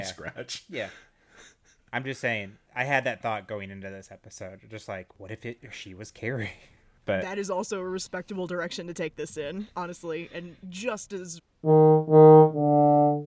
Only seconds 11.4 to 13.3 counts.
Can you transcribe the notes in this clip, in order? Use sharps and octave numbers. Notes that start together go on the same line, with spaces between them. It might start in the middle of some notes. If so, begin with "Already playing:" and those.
D#3
D#3
D3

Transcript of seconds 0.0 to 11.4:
scratch. Yeah. I'm just saying. I had that thought going into this episode. Just like, what if it she was Carrie? But That is also a respectable direction to take this in, honestly, and just as